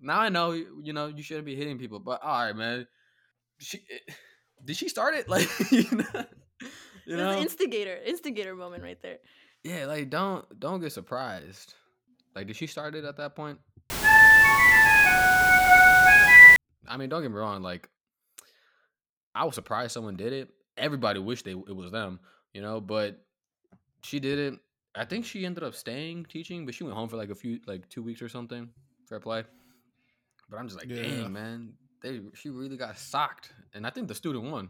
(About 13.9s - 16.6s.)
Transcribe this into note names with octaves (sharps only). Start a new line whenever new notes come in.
A5
C#6
B5
A5
G#5
F#5
F#5
G#5
B5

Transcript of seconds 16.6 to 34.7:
I mean, don't get me wrong. Like I was surprised someone did it. Everybody wished they it was them, you know. But she did it. I think she ended up staying teaching, but she went home for like a few, like two weeks or something. Fair play. But I'm just like, Yeah. dang, man, they she really got socked, and I think the student won.